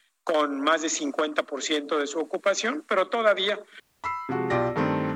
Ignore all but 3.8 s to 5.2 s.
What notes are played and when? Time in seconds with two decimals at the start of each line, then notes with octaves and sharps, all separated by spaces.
4.04 B5 E6 C7
4.29 C3 F3 G#3 F#4
4.50 B1 F4 G4 D5 A#6
4.76 G2 D#3 A3 C4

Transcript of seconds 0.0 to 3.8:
con más de 50% de su ocupación, pero todavía